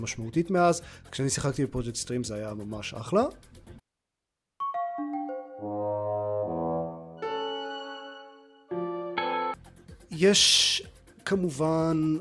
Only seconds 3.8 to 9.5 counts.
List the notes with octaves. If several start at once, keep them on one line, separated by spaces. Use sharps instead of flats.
C#6
F5
D4
G5
C5
G#2
E2
C#4 A4 F#6
F3 D5
C4 A4 B4 G#5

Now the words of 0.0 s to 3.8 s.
משמעותית מאז, כשאני שיחקתי בפרויקט סטרים זה היה ממש אחלה.